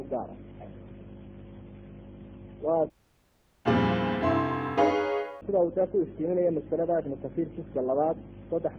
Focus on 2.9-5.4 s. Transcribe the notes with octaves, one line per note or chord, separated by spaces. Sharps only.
E2 G2 A#2 F3 G3 C4
F1 G2 E4 C6
D#4 G#4 B4 C#5 F5 C#6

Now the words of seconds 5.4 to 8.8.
sida uu daa ku iftiiminaya masalada ibnu kasiir jiska labaad saddex